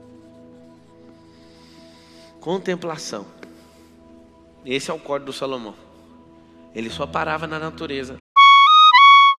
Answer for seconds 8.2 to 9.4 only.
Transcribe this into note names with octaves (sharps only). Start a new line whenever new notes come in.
C#6
D#6
B5
C#6